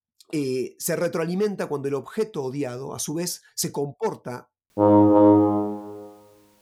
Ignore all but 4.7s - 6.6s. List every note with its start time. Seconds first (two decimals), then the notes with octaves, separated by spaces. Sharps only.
4.78 G#2
5.11 G#2